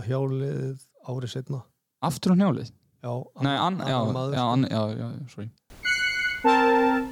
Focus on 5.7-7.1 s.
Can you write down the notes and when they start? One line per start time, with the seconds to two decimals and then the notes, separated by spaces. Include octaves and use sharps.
5.83 F#6 C7 C#7
6.44 C4 A#4 A5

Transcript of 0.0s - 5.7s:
hjálið árið setna Aftur á njálið? Já, Nei, an, já, annar maður, já, sko. an, já, já, sorry.